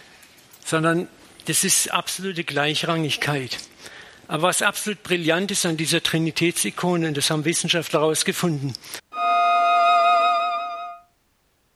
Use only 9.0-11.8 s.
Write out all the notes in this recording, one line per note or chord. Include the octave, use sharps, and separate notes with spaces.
F5 D#6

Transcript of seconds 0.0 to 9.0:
sondern das ist absolute Gleichrangigkeit. Aber was absolut brillant ist an dieser Trinitätsikone, und das haben Wissenschaftler herausgefunden,